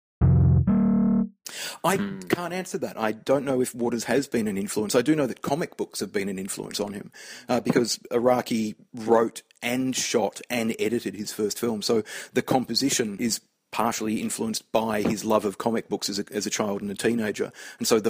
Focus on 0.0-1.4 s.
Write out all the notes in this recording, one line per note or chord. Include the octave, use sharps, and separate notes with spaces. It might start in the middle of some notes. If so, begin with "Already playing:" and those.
F2 C3 D#3 F3
G3 A#3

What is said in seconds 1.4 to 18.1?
I can't answer that. I don't know if Waters has been an influence. I do know that comic books have been an influence on him uh, because Araki wrote and shot and edited his first film. So the composition is partially influenced by his love of comic books as a, as a child and a teenager. And so the